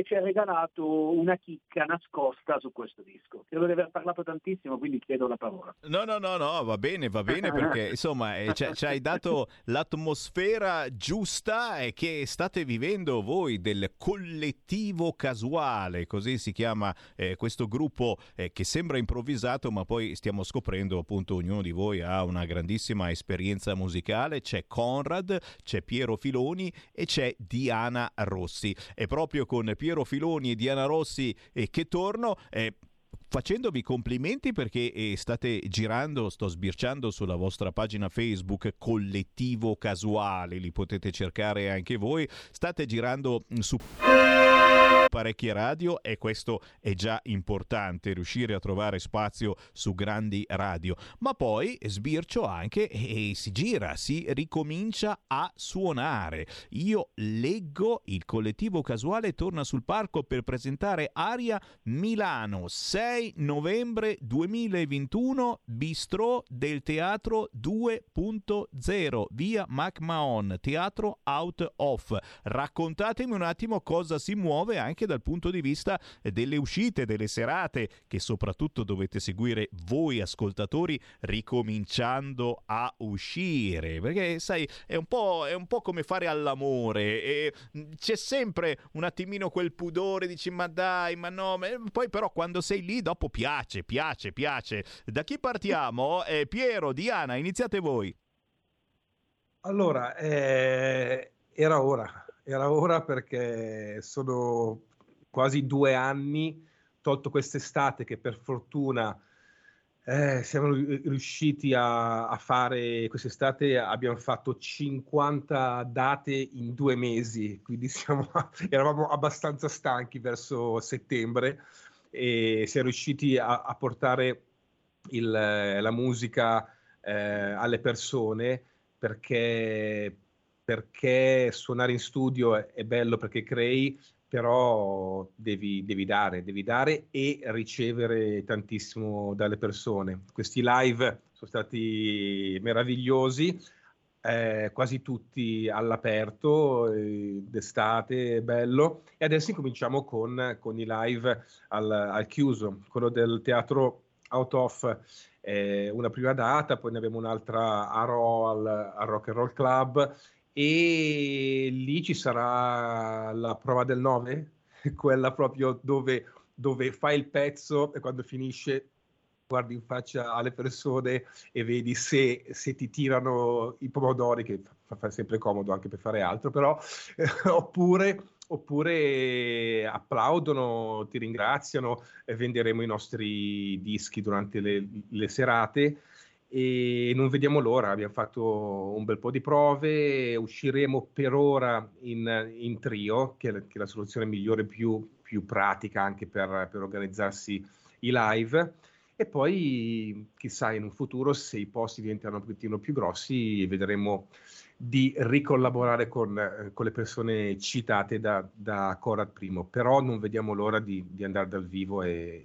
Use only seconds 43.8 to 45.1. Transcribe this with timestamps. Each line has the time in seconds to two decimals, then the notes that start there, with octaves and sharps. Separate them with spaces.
43.99 C4 F4 C5 D#5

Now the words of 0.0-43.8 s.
ci ha regalato una chicca nascosta su questo disco. Credo di aver parlato tantissimo, quindi chiedo la parola. No, no, no, no, va bene, va bene perché insomma eh, ci, hai dato l'atmosfera giusta e che state vivendo voi del collettivo casuale, così si chiama eh, questo gruppo eh, che sembra improvvisato, ma poi stiamo scoprendo appunto ognuno di voi ha una grandissima esperienza musicale. C'è Conrad, c'è Piero Filoni e c'è Diana Rossi. È proprio con Piero Filoni Diana Rossi e che torno. Eh, facendovi complimenti perché eh, state girando, sto sbirciando sulla vostra pagina Facebook Collettivo Casuale, li potete cercare anche voi, state girando mm, su